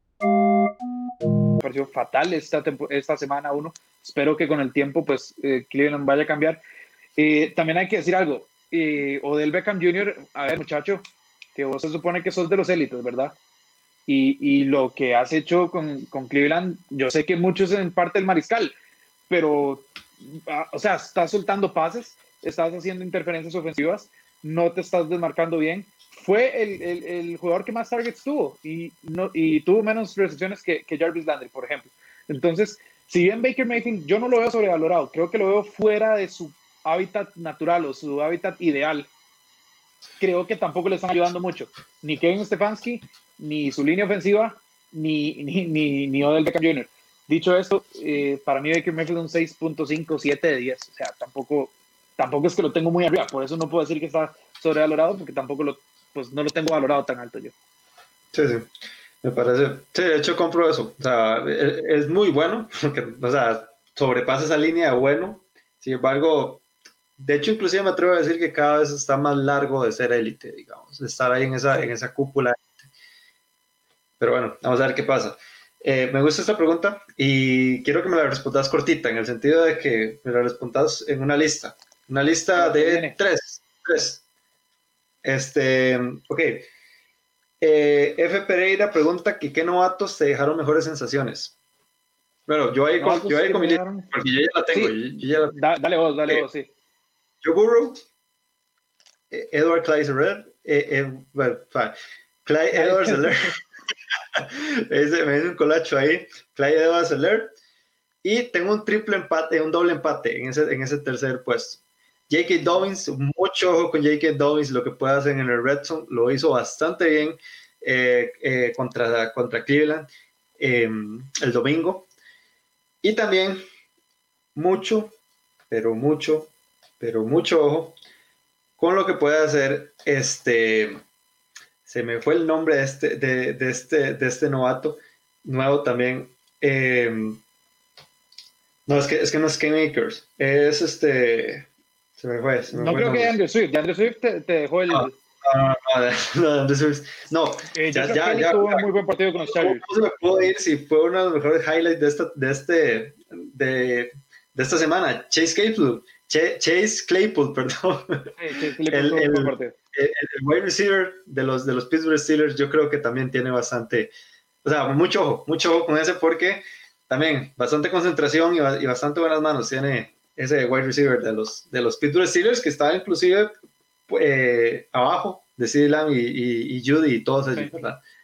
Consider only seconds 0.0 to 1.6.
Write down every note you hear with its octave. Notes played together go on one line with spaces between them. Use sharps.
G#3 G4 F5
B3
A#2 D#3 G#3